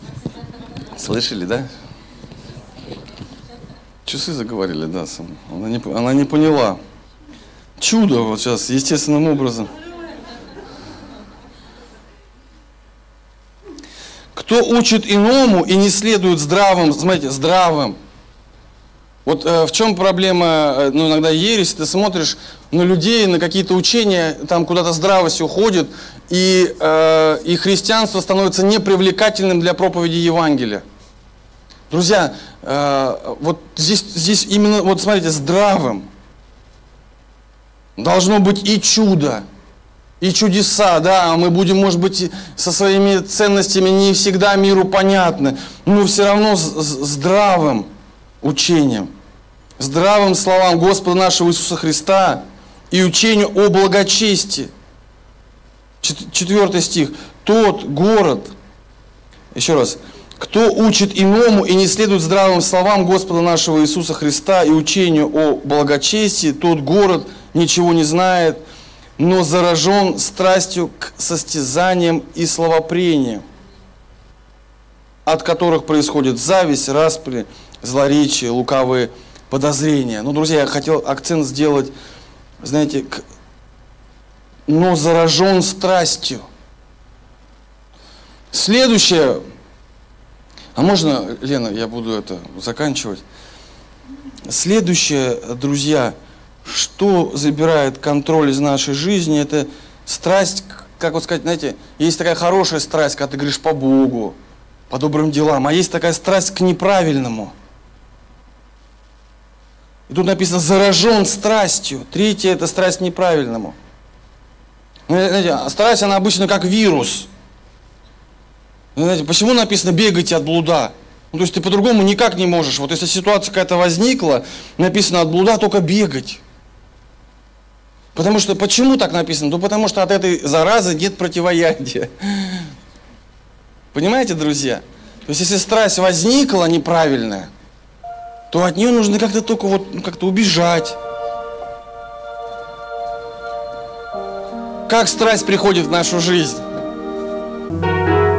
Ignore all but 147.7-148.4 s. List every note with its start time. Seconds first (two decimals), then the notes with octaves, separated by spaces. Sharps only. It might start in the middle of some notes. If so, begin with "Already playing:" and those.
Already playing: F#2 E3
147.82 F#4 A#4
148.06 F#2 E3 E4 G#4